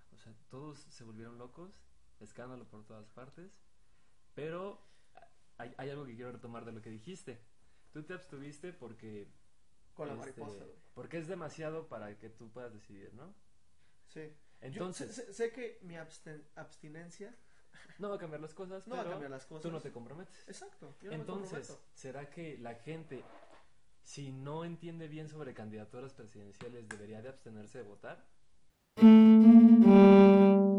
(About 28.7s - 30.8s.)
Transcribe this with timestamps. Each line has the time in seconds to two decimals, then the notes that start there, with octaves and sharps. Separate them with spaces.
28.99 A3
29.42 A#3
29.84 G3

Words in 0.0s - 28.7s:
O sea, todos se volvieron locos, escándalo por todas partes. Pero hay, hay algo que quiero retomar de lo que dijiste. Tú te abstuviste porque... Con la este, mariposa, güey. Porque es demasiado para que tú puedas decidir, ¿no? Sí. Entonces... Sé, que mi absten- abstinencia No va a cambiar las cosas, No va a pero cambiar las cosas. tú no te comprometes. Exacto. yo no me Entonces. ¿será que la gente, si no entiende bien sobre candidaturas presidenciales, debería de abstenerse de votar?